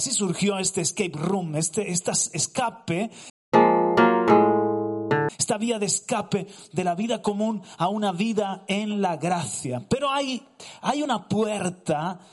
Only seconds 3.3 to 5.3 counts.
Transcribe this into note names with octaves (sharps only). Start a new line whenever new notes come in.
F3 G#3 A#3
F#3 A#3 F4
A2 G#3
D3